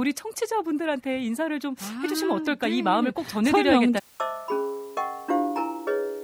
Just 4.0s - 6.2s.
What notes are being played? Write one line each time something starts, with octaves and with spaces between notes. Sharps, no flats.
C5 D#5 E5 A5 D6 E6
C#4 G#4 B5
A#4 D#5 F#5 G5 C#6
D4 E4 F4 G4 C5 F5
E4 A#4 G#5 A#5
G#4 B4 C#5 D#5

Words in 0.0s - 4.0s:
우리 청취자분들한테 인사를 좀 아, 해주시면 어떨까 이 마음을 꼭 전해드려야겠다